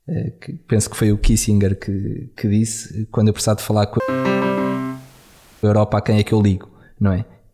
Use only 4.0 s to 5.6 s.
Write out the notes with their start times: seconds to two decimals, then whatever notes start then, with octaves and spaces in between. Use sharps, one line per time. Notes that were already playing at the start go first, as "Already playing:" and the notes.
Already playing: C5
4.08 C3
4.25 G3
4.42 G3
4.57 C3